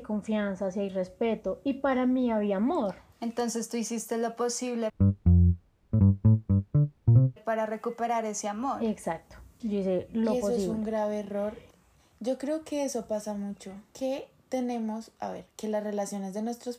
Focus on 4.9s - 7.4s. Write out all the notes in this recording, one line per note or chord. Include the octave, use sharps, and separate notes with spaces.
G2
F2
A2
G2
A2
G2
D3
A#2
C3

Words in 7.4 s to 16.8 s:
para recuperar ese amor. Exacto. Yo hice lo y eso posible. es un grave error. Yo creo que eso pasa mucho, que tenemos, a ver, que las relaciones de nuestros